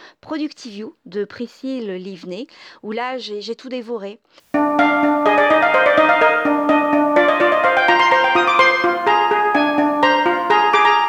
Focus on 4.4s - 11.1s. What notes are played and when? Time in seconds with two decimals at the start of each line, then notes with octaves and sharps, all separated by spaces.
4.54 D4
4.79 D4 F5
5.03 D4
5.26 G#4 D#5
5.38 D5
5.50 D#4 D#5
5.62 F5
5.74 C5 D#5
5.86 D5
5.97 D#4 D#5
6.09 F5
6.21 A#4 D#5
6.45 D4
6.69 D4 D#5
6.93 D4
7.16 F4 D5
7.28 D#5
7.40 F4 D5
7.52 D#5
7.64 C5 F5
7.77 G5
7.88 F4 A#5
8.00 C6
8.11 C5 A#5
8.24 G5
8.35 F4 D#6
8.47 D6
8.59 C5 C6
8.84 F4
9.07 G#4 A#5
9.31 G#4
9.55 D4 G#5
9.78 D4
10.03 C5 A#5
10.26 F4
10.50 G#4 A#5
10.73 G#4 D6
10.85 A#5